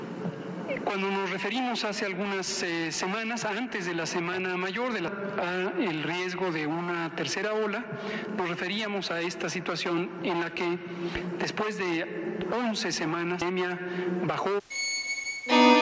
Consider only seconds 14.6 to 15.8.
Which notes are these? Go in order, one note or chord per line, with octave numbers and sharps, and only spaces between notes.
C#7
B3 D4 D#4